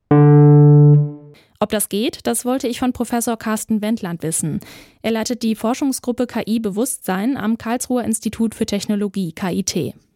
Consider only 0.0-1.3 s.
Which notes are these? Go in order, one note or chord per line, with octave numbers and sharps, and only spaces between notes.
D3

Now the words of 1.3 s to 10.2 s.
Ob das geht, das wollte ich von Professor Carsten Wendland wissen. Er leitet die Forschungsgruppe KI Bewusstsein am Karlsruher Institut für Technologie, KIT.